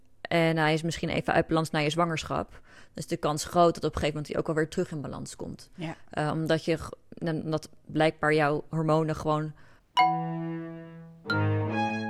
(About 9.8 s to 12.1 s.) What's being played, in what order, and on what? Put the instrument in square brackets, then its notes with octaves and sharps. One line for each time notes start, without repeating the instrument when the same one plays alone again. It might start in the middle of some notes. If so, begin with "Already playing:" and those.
[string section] E3 [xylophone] F#5 B5
[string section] G#2 D#3 [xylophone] F6
[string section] A2 G#5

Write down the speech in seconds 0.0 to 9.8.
en hij is misschien even uit balans na je zwangerschap... dan is de kans groot dat op een gegeven moment hij ook alweer terug in balans komt. Ja. Uh, omdat, je, omdat blijkbaar jouw hormonen gewoon